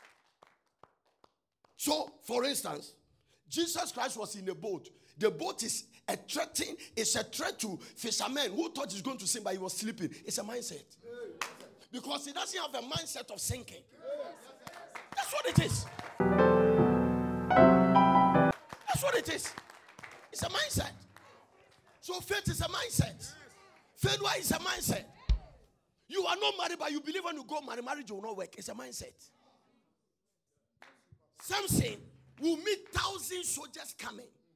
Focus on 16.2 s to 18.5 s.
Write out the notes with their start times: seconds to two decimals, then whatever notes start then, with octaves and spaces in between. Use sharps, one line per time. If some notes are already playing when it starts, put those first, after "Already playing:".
Already playing: E2 B2 F#3 G4 B4
16.32 D5
16.38 A4 C5
16.78 E2 B2 F#3
17.50 F#5
17.56 C2 C3 F#3 C5 E5
17.95 G5 B5
18.15 G5 B5
18.34 C3 E3 B4 D5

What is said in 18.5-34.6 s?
That's what it is. It's a mindset. So faith is a mindset. Failure is a mindset. You are not married, but you believe when you go marry, marriage will not work. It's a mindset. Samson will meet thousand soldiers coming